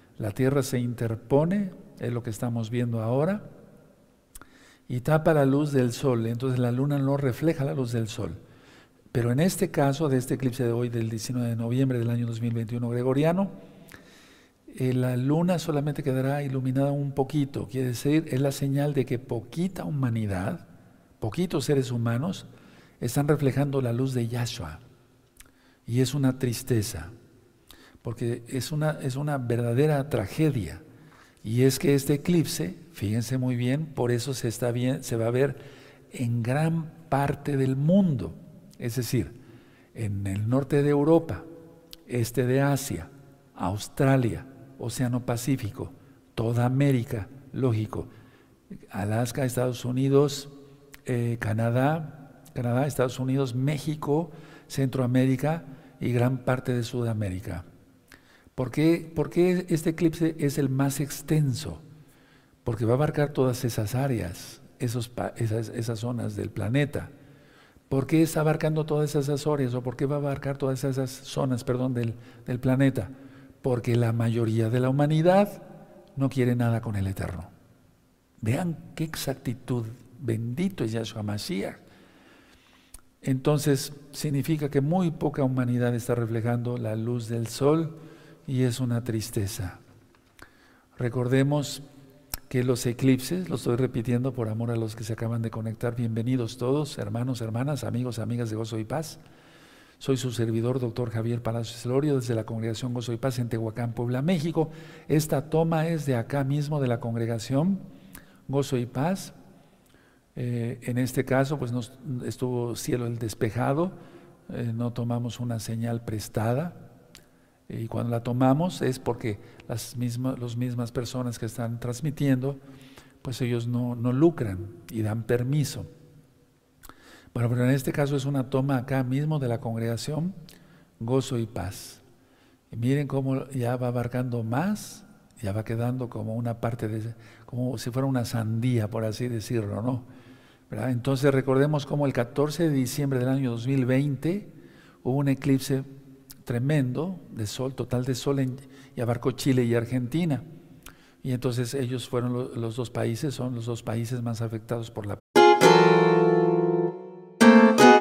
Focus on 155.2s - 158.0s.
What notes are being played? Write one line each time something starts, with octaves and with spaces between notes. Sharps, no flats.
F4 G#4
E3 F#3 F4 A4 A#4
A3 A#3 C4 A4
B3 F#4 G#4 D#5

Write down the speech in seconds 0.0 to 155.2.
La Tierra se interpone, es lo que estamos viendo ahora, y tapa la luz del Sol, entonces la Luna no refleja la luz del Sol. Pero en este caso, de este eclipse de hoy, del 19 de noviembre del año 2021 gregoriano, eh, la luna solamente quedará iluminada un poquito, quiere decir, es la señal de que poquita humanidad, poquitos seres humanos, están reflejando la luz de Yahshua. Y es una tristeza, porque es una, es una verdadera tragedia. Y es que este eclipse, fíjense muy bien, por eso se, está bien, se va a ver en gran parte del mundo, es decir, en el norte de Europa, este de Asia, Australia, Océano Pacífico, toda América, lógico, Alaska, Estados Unidos, eh, Canadá, Canadá, Estados Unidos, México, Centroamérica y gran parte de Sudamérica. ¿Por qué, este eclipse es el más extenso? Porque va a abarcar todas esas áreas, esos, esas, zonas del planeta. ¿Por qué está abarcando todas esas áreas o por qué va a abarcar todas esas zonas, perdón, del, del planeta? porque la mayoría de la humanidad no quiere nada con el Eterno. Vean qué exactitud, bendito es Yahshua Mashiach. Entonces significa que muy poca humanidad está reflejando la luz del sol y es una tristeza. Recordemos que los eclipses, lo estoy repitiendo por amor a los que se acaban de conectar, bienvenidos todos, hermanos, hermanas, amigos, amigas de Gozo y Paz. Soy su servidor, doctor Javier Palacios Celorio, desde la Congregación Gozo y Paz en Tehuacán, Puebla, México. Esta toma es de acá mismo, de la Congregación Gozo y Paz. Eh, en este caso, pues estuvo cielo el despejado, eh, no tomamos una señal prestada. Y cuando la tomamos es porque las mismas, las mismas personas que están transmitiendo, pues ellos no, no lucran y dan permiso. Bueno, pero en este caso es una toma acá mismo de la congregación, gozo y paz. Y miren cómo ya va abarcando más, ya va quedando como una parte de, como si fuera una sandía, por así decirlo, ¿no? Entonces recordemos cómo el 14 de diciembre del año 2020 hubo un eclipse tremendo de sol, total de sol, y abarcó Chile y Argentina. Y entonces ellos fueron los dos países, son los dos países más afectados por la